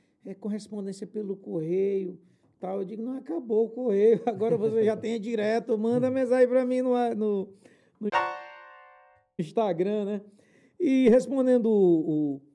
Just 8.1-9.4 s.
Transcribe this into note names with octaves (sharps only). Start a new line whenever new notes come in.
C5 D5 F#5 A5 A#5 C#6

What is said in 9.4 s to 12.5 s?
Instagram, né? E respondendo o, o,